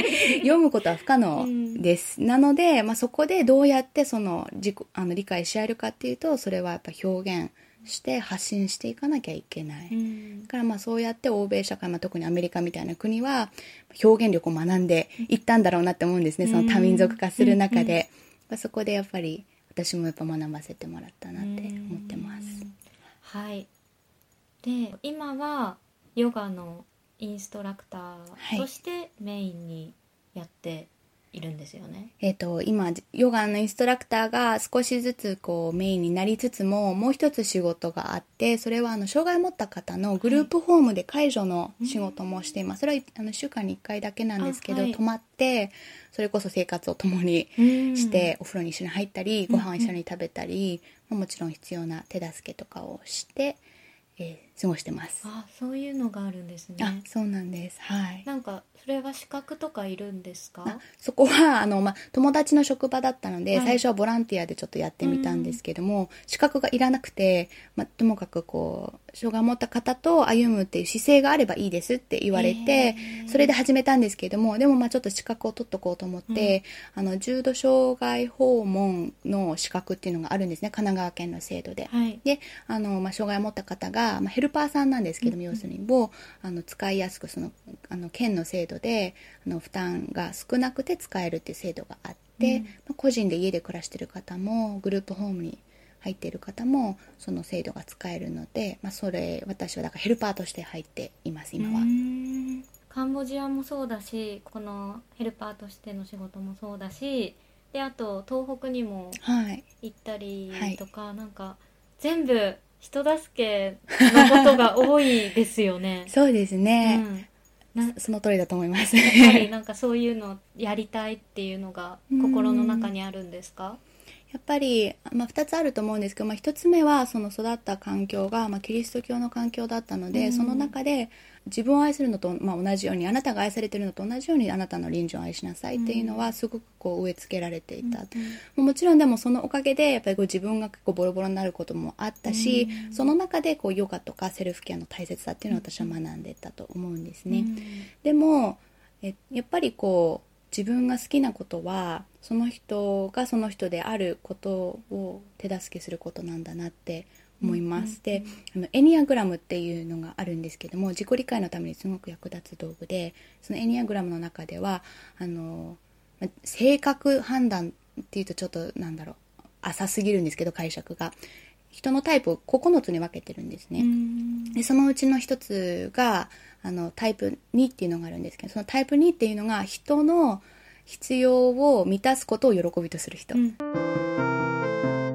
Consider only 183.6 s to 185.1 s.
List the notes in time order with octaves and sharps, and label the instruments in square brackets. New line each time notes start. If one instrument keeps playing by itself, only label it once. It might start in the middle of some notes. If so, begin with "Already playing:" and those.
Already playing: [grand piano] D4
[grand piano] E3 [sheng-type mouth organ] C5
[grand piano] E3
[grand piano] C3 [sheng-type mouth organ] A#4
[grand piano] E3
[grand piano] A3 [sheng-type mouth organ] C5
[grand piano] C3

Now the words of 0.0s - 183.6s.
読むことは不可能です。なので、まあ、そこでどうやってその自己あの理解し合えるかっていうと、それはやっぱ表現して発信していかなきゃいけない。うんだからまあそうやって欧米社会、まあ、特にアメリカみたいな国は表現力を学んでいったんだろうなって思うんですね。その多民族化する中で。まあそこでやっぱり私もやっぱ学ばせてもらったなって思ってます。はいで今はヨガのインストラクターとしてメインにやっているんですよね。えっ、と、今、ヨガのインストラクターが少しずつこうメインになりつつも、もう一つ仕事があって、それはあの、障害を持った方のグループホームで介助の仕事もしています。それはあの、週間に1回だけなんですけど、あはい。泊まって、それこそ生活を共にして、お風呂に一緒に入ったり、ご飯を一緒に食べたり、まあもちろん必要な手助けとかをして、えー過ごしてます。あ、そういうのがあるんですあね、。そうなんです。はい。なんか、それは資格とかいるんですあかそこは、あの、まあ、友達の職場だったので、はい最初はボランティアでちょっとやってみたんですけども、資格がいらなくて、まあ、ともかくこう、障害を持った方と歩むっていう姿勢があればいいですって言われへてー、それで始めたんですけども、でもまあちょっと資格を取っとこうと思って、あの、重度障害訪問の資格っていうのがあるんですね、神奈川県の制度で。はい。で、あの、まあ、障害を持った方が、まあ、ヘルパーさんなんですけども、要するに、を、あの、使いやすく、その、あの、県の制度で、あの、負担が少なくて使えるっていう制度があって、うんまあ、個人で家で暮らしてる方も、グループホームに入っている方も、その制度が使えるので、まあ、それ、私はだからヘルパーとして入っています、今は。カンボジアもそうだしこのヘルパーとしての仕事もそうだしであと東北にもはい。行ったりはいとか、なんか全部人助けのことが多いですよね。そうですね。うん、なその通りだと思います。やっぱりなんかそういうのやりたいっていうのが 心の中にあるんですか？やっぱり、まあ、2つあると思うんですけど、まあ、1つ目はその育った環境が、まあ、キリスト教の環境だったので、うんその中で 自分を愛するのと、まあ、同じようにあなたが愛されてるのと同じようにあなたの隣人を愛しなさいっていうのはすごくこう植え付けられていた、もちろんでもそのおかげでやっぱりこう自分が結構ボロボロになることもあったし、うんその中でこうヨガとかセルフケアの大切さっていうのを私は学んでたと思うんですね。うん。でもえやっぱりこう自分が好きなことはその人がその人であることを手助けすることなんだなって思います、であのエニアグラムっていうのがあるんですけども自己理解のためにすごく役立つ道具でそのエニアグラムの中ではあのま性格判断っていうとちょっとなんだろう浅すぎるんですけど解釈が。人のタイプを9つに分けてるんですね、うん。でそのうちの一つが あのタイプ2っていうのがあるんですけどそのタイプ2っていうのが人の 必要を満たすことを喜びとする人、うんうん。